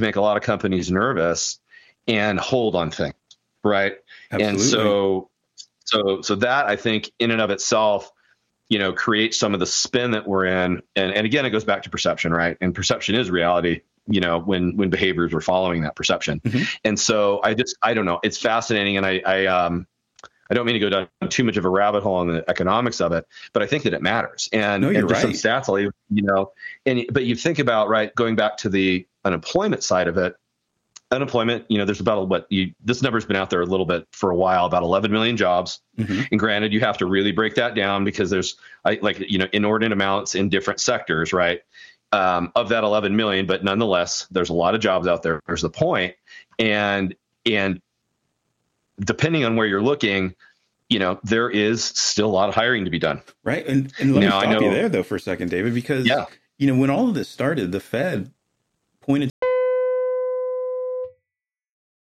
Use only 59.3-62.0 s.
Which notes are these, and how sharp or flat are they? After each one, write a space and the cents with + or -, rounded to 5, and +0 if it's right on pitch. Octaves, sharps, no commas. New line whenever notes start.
B4 +45